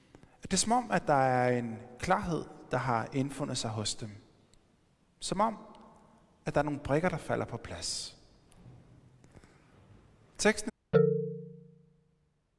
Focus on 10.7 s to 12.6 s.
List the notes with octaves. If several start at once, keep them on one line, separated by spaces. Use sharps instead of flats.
D3 F3 A4 A#4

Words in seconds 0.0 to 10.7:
det er som om, at der er en klarhed, der har indfundet sig hos dem. Som om, at der er nogle brikker, der falder på plads. Teksten